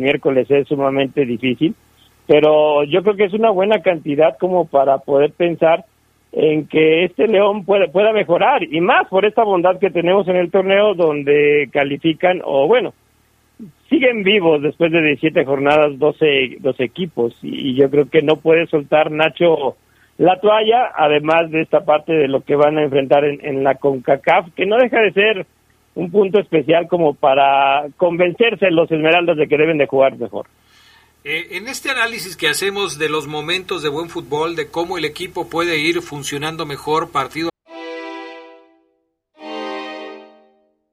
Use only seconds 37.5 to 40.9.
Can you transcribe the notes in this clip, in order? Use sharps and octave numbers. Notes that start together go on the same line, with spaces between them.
E4 G4 B4
A3 D#4 G4 C5 D#5